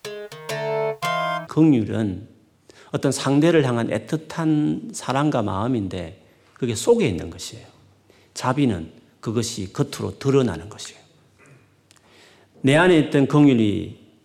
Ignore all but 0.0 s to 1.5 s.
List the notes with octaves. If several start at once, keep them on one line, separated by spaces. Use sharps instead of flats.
G#3
D#3
D3 A3 A#5
E3 D#4 F5 C6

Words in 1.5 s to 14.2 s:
긍휼은 어떤 상대를 향한 애틋한 사랑과 마음인데 그게 속에 있는 것이에요. 자비는 그것이 겉으로 드러나는 것이에요. 내 안에 있던 긍휼이